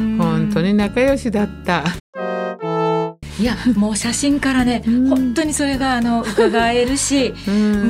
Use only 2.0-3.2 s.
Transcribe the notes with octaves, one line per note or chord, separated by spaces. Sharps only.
F#3 G3 A#3 F#4 C5 D#5
E3 A4